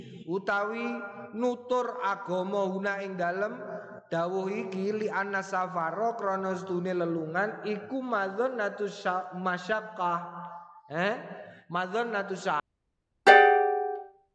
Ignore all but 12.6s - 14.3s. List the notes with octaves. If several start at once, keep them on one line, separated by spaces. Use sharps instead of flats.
G4 G#4 D5 F#5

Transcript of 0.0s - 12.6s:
utawi nutur agama guna ing dalem dawuh iki li anna safaro krana stune lelungan iku madzannatu masyaqqah eh? Madzannatu